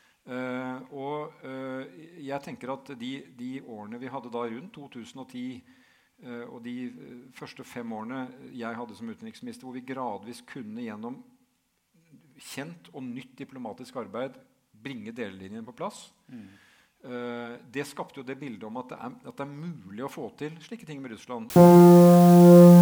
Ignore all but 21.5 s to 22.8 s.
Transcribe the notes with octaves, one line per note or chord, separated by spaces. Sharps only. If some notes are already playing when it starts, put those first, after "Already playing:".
F3